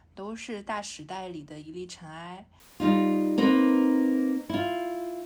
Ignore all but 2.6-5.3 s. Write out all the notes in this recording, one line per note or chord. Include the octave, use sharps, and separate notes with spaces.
G3 D#4 F4
A#3 C4 D#4 B4
E4 F4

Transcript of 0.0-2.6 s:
都是大时代里的一粒尘埃。